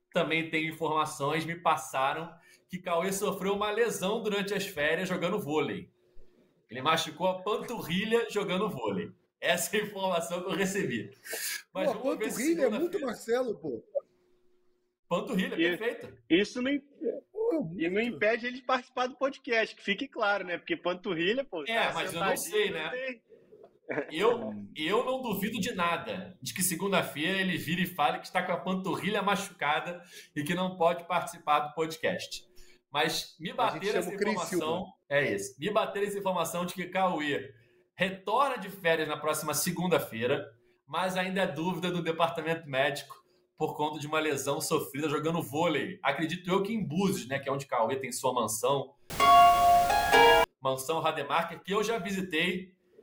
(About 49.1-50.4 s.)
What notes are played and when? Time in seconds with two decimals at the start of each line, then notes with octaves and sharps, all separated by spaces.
49.20 C#5 F5
49.90 G#5
50.12 E4 A#4 G#5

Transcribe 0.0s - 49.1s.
também tenho informações, me passaram que Cauê sofreu uma lesão durante as férias jogando vôlei. Ele machucou a panturrilha jogando vôlei. Essa é a informação que eu recebi. Mas pô, panturrilha é muito Marcelo, pô. Panturrilha, e, perfeito. Isso não, e não impede ele de participar do podcast, que fique claro, né? Porque panturrilha, pô. É, tá mas eu não sei, né? Eu, eu não duvido de nada de que segunda-feira ele vire e fale que está com a panturrilha machucada e que não pode participar do podcast. Mas me bateram essa informação. É isso. Me bateram essa informação de que Cauê retorna de férias na próxima segunda-feira, mas ainda é dúvida do departamento médico por conta de uma lesão sofrida jogando vôlei. Acredito eu que em Búzios, né, que é onde Cauê tem sua mansão,